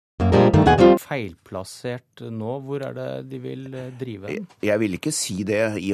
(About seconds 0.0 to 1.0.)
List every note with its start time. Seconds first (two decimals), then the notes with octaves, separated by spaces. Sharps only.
0.20 F#2 A#3
0.32 A#2 F3 G3 G#3 D4 A#4
0.54 G2 D3 D#3 A3
0.66 D#2 B2 D3 G#4 F#5 G#5
0.78 F3 G3 C4 D4 F4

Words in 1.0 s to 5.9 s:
feilplassert nå. Hvor er det de vil drive Jeg, Jeg vil ikke si det i